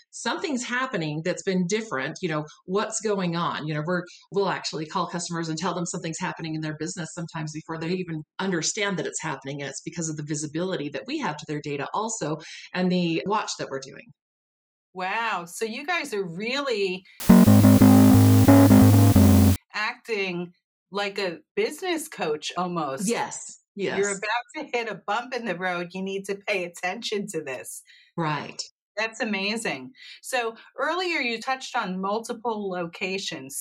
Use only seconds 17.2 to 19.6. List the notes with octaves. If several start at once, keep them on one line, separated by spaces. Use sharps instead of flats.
F#3 A#3
G#2 G#3 C4
G#3 C4
G#2 G#3 C4
G#2
G#2 A#3 C#4
G#3 C4
G#2
A#3 C#4
F#2 G#3 C4